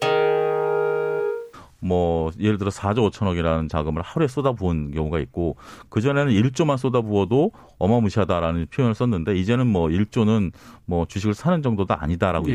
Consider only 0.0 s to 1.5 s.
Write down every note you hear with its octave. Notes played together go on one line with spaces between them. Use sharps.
D#3 G#4 A#4